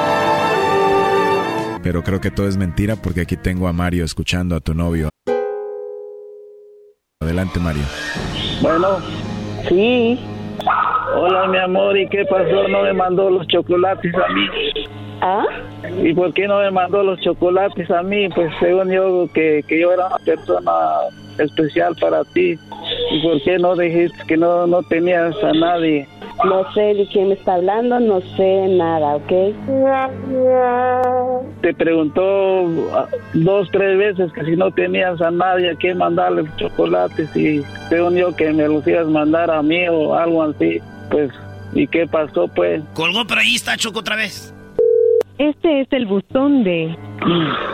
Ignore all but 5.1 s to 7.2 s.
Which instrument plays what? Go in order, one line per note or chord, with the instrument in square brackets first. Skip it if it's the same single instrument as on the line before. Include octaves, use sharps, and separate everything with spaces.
[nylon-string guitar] G#4 B4 C5 G5 G#5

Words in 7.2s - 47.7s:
Adelante, Mario. Bueno, sí. Hola, mi amor, ¿y qué pasó? ¿No me mandó los chocolates a mí? ¿Ah? ¿Y por qué no me mandó los chocolates a mí? Pues según yo, que, que yo era una persona especial para ti. ¿Y por qué no dijiste que no, no tenías a nadie? No sé de quién me está hablando, no sé nada, ¿ok? Te preguntó ah, dos, tres veces que si no tenías a nadie a quien mandarle chocolates y según yo que me los ibas a mandar a mí o algo así, pues, ¿y qué pasó pues? Colgó, pero ahí está Choco otra vez. Este es el buzón de...